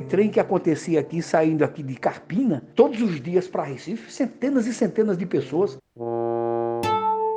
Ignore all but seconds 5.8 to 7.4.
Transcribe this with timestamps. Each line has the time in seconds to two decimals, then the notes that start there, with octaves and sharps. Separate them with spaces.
5.99 A#2
6.83 A4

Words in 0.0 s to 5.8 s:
trem que acontecia aqui, saindo aqui de Carpina, todos os dias para Recife? Centenas e centenas de pessoas